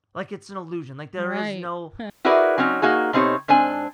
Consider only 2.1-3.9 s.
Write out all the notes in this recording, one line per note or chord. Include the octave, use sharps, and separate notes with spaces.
E4 F#4 G#4 A#4 B4 D5
F#3 C4 C#4 D#4
A#3 D#4 F#4 G#4
B2 C4 D#4 G4 C#5
G#2 C4 D4 G#5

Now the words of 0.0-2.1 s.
Like it's an illusion. Like there is Right. no